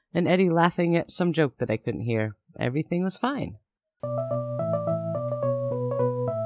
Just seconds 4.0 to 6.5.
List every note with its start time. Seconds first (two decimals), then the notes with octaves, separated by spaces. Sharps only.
4.03 B2 D5
4.18 E5
4.31 B2 D5
4.59 A2 E3 E5
4.73 D5
4.87 A2 E3 E5
5.15 B2 D5
5.32 D5
5.43 B2 C#5
5.71 B2 B4
5.91 C#5
5.99 B2 B4
6.28 A2 E5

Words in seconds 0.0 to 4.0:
and Eddie laughing at some joke that I couldn't hear. Everything was fine.